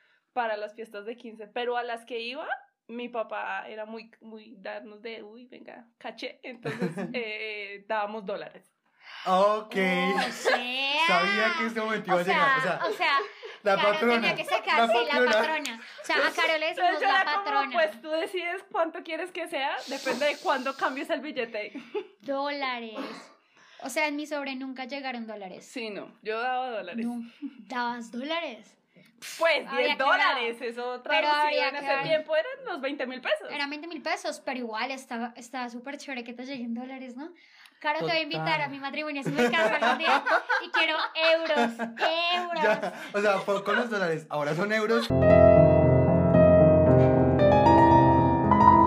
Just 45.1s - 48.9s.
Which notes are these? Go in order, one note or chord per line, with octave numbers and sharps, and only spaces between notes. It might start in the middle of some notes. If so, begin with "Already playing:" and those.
Already playing: F2 C3 E5
D#5
F2 E5
D#3
C3
F2
F2 D#5
D#3
C3
E2
G#3 D5
G#5
E3 A#5
A#5
C3 A#5
E2
G#3
B5
A#5
E3 B5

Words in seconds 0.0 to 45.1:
para las fiestas de 15. Pero a las que iba, mi papá era muy, muy darnos de, uy, venga, caché. Entonces eh, dábamos dólares. Ok. O sea, Sabía que este momento iba o a llegar. O sea, o sea, la Carol patrona. tenía que sacar, la sí, la patrona. patrona. O sea, a Carol le decimos la como, patrona. pues tú decides cuánto quieres que sea, depende de cuándo cambies el billete. Dólares. O sea, en mi sobre nunca llegaron dólares. Sí, no, yo daba dólares. No, dabas dólares. Pues Habría 10 que dólares, eso traducido en ese tiempo eran los 20 mil pesos. Eran 20 mil pesos, pero igual estaba estaba súper chévere que te lleguen dólares, ¿no? Caro, te voy a invitar a mi matrimonio si me caso algún día y quiero euros, euros. Ya, o sea, con los dólares, ahora son euros.